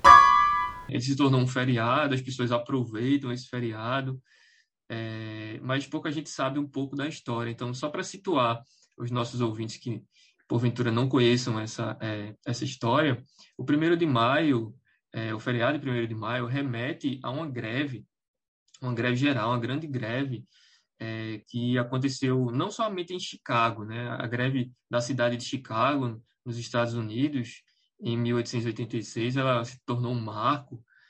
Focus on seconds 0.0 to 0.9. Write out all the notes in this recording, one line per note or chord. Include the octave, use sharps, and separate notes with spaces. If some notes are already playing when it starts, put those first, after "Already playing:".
B5 C#6 D6 G#6